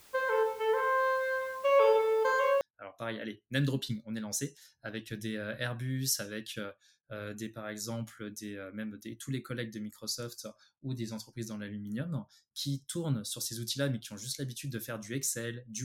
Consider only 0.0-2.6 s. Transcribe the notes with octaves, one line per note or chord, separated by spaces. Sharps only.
C5
A4
A4
C5
C#5
A4
A4
C5
C#5